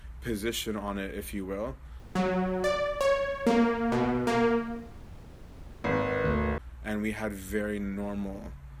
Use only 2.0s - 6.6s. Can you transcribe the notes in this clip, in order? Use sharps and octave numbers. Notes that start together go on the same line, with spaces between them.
F#3
D5
C#5
A#3
B2
A#3
G#1 B4
D2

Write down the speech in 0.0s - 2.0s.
position on it, if you will,